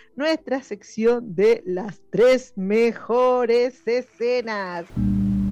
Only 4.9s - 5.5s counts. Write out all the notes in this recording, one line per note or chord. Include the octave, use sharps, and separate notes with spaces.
C2 A#2 G3 A#3 D4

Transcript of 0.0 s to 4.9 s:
nuestra sección de las tres mejores escenas.